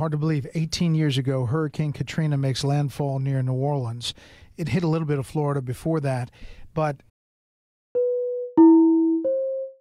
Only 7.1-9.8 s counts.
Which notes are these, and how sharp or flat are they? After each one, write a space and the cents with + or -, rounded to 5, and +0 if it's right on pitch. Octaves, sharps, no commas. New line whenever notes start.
B4 -5
E4 -15
C5 +30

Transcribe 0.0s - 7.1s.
hard to believe, 18 years ago, Hurricane Katrina makes landfall near New Orleans. It hit a little bit of Florida before that, but